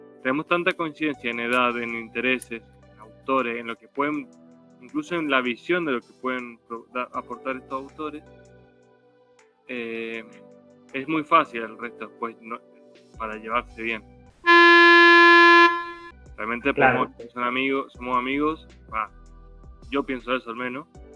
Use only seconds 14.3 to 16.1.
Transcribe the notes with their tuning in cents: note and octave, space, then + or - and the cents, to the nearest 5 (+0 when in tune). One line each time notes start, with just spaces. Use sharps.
F4 -35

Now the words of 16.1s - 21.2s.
Realmente Claro. podemos- son amigos, somos amigos, va, yo pienso eso al menos.